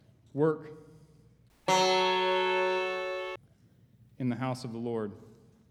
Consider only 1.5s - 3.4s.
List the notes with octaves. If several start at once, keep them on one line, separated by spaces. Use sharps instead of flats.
F#3 A4 C#5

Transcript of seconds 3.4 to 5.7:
in the house of the Lord.